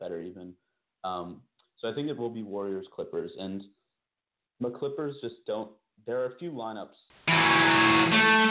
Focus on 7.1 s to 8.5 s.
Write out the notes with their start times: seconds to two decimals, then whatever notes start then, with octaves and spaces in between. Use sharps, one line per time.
7.28 E3 F#3
8.12 A3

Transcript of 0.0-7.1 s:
better even. Um, so I think it will be Warriors Clippers, and the Clippers just don't there are a few lineups